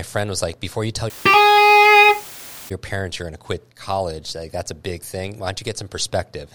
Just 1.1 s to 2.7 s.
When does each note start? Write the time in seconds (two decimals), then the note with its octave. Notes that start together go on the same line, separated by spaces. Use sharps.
1.26 G4
1.34 G#4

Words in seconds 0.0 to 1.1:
friend was like, "Before you tell